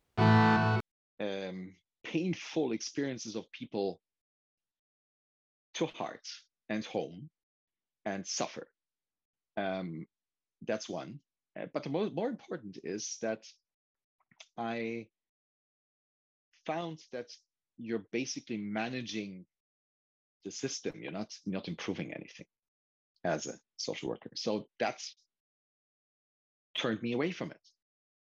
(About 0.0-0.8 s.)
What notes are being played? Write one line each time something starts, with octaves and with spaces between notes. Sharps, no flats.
A2 E3 A3 F#4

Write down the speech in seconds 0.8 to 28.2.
um, painful experiences of people to heart and home and suffer. Um, that's one. Uh, but the more, more important is that I found that you're basically managing the system. You're not not improving anything as a social worker. So that's turned me away from it.